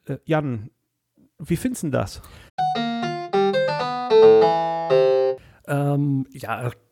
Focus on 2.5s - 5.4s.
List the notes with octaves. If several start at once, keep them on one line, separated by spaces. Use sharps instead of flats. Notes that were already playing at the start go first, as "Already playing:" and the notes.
F#5
A#3
F4
G3
C5
D4
B3
A3
A2
E3
C3